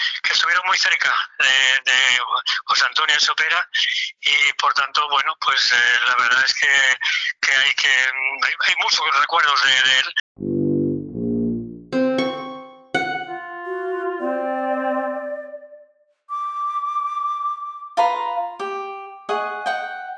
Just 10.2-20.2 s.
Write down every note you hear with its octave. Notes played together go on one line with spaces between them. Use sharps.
G1
A#1
C4
C#6
F#5
F4
F#4
C4 D5
D6
F4 B4 A#5 C6
G4
G#4 D#5 F#5 C#6
F#5 G5